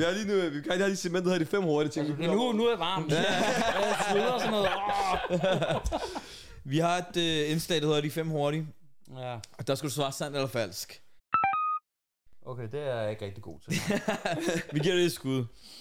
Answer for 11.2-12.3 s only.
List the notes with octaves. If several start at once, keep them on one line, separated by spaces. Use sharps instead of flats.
E6
G5
D#6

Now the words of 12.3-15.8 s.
okay, det er jeg ikke rigtig god til. Vi giver det et skud.